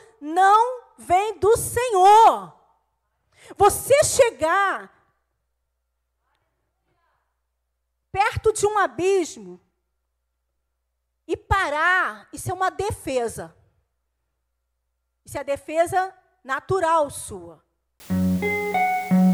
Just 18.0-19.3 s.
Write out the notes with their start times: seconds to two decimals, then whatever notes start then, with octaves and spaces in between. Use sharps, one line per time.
18.10 F#2
18.42 G#4
18.74 F#5
19.11 F#3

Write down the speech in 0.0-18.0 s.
não vem do Senhor. Você chegar de um abismo e parar, isso é uma defesa. Isso é defesa natural sua.